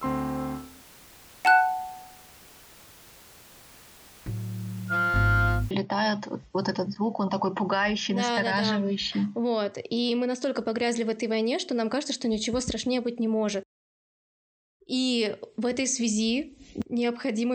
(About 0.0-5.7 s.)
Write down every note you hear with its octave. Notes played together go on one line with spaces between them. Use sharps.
D2 C4 C6 E6
F#5 A5 F#6
A2 F#3
F3 F6
G#1 B3